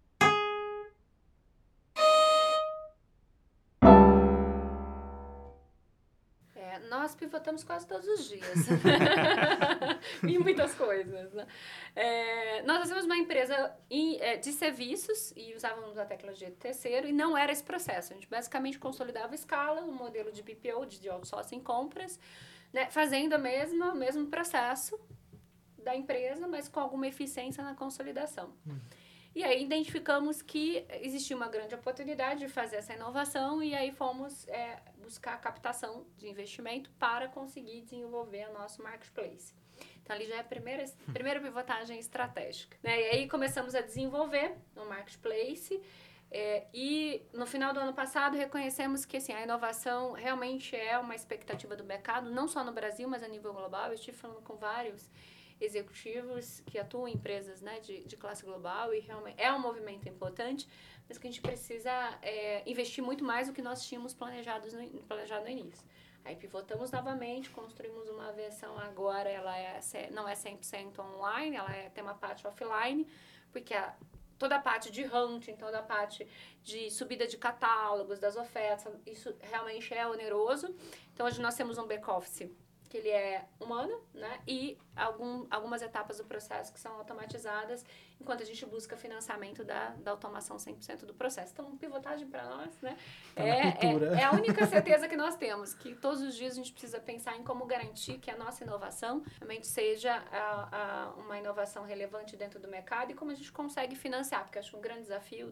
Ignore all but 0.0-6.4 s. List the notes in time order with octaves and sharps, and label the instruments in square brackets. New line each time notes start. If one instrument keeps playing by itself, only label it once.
[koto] G#4
[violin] D#5
[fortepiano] C#2 G3 E5 A5